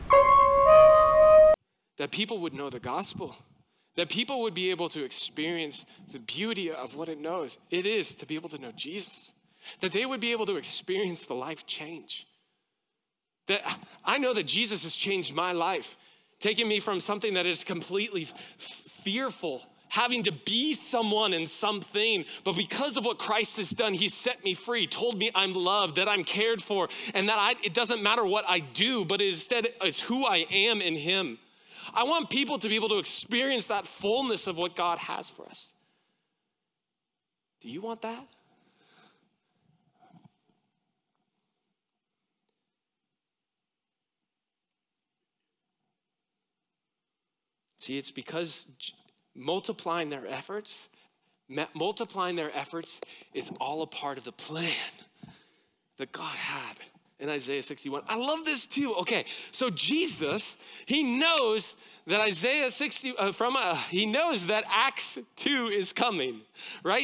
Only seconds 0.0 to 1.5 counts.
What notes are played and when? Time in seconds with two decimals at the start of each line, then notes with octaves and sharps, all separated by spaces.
0.10 C#5 C6 C#6
0.65 D#5